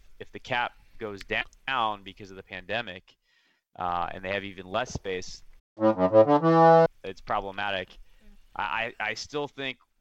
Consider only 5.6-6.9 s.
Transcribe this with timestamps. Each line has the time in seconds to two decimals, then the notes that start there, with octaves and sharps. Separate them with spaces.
5.79 A2
5.95 F#2
6.10 A2
6.26 D3
6.41 E3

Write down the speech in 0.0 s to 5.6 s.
If the cap goes down because of the pandemic, uh, and they have even less space,